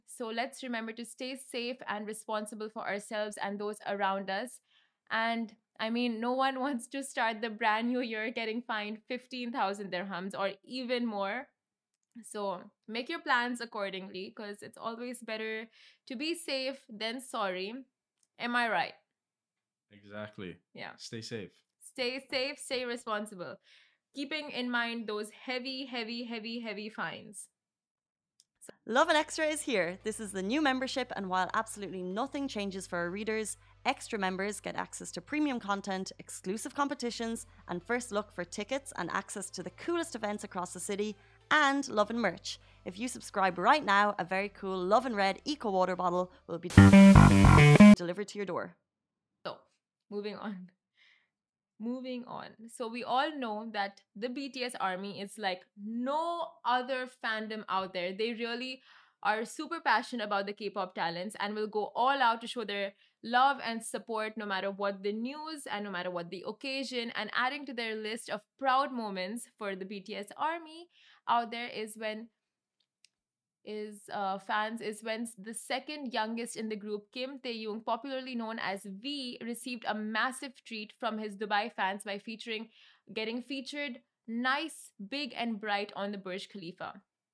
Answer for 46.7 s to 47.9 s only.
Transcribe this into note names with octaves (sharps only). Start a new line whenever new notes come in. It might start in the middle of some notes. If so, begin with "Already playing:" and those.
G2
G3
G1
G2
F1
D3
G#3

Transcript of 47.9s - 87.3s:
delivered to your door. So, moving on. Moving on. So, we all know that the BTS army is like no other fandom out there. They really are super passionate about the K pop talents and will go all out to show their love and support no matter what the news and no matter what the occasion. And adding to their list of proud moments for the BTS army out there is when is uh, fans is when the second youngest in the group, Kim Taehyung, popularly known as V, received a massive treat from his Dubai fans by featuring getting featured nice, big, and bright on the Burj Khalifa.